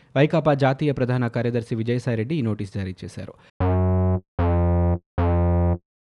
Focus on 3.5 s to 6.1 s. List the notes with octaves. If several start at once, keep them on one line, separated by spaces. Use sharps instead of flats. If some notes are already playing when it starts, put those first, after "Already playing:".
F#2
F2
F2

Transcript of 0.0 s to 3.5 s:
వైకాపా జాతీయ ప్రధాన కార్యదర్శి విజయసాయిరెడ్డి ఈ నోటీస్ జారీ చేశారు.